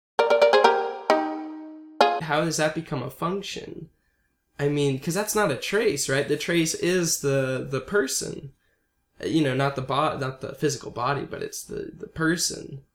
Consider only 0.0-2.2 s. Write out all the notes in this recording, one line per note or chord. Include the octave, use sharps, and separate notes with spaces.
A#4 D5
A#4 D5
A#4 D5
G#4 C5
G4 A#4
D#4 G4
F4 G#4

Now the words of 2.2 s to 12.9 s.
How does that become a function? I mean, because that's not a trace, right? The trace is the the person. You know, not the bo- not the physical body, but it's the the person.